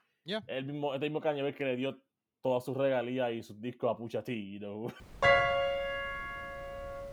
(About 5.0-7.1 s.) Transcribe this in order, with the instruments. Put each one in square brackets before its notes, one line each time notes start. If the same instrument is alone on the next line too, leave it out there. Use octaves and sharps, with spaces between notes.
[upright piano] C#5 F5 G#6 B6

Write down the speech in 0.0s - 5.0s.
Yeah. El mismo, este mismo Kanye que le dio todas sus regalías y sus discos a Pusha T, you know.